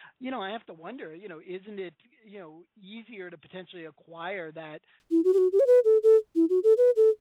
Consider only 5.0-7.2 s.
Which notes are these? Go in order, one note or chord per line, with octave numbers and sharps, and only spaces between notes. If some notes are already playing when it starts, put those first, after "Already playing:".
E4
F#4
G4
F#4
G4
C#5
B4
A4
A4
E4
F#4
A4
B4
A4